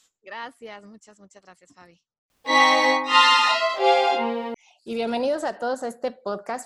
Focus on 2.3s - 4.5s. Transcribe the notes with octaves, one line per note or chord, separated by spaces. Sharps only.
C4 D#4 G#5 A#5 C#6 B6
A5 C6 D#6 F6 A#6 B6
E5 C6
G4 C5 F5 G#5
A#3